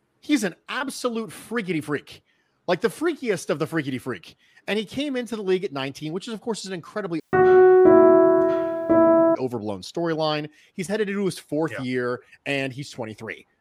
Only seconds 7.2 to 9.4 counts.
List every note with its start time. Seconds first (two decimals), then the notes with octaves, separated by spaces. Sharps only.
7.33 F#4
7.85 E4
8.89 E4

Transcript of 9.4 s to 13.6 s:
overblown storyline. He's headed into his fourth yeah. year and he's 23.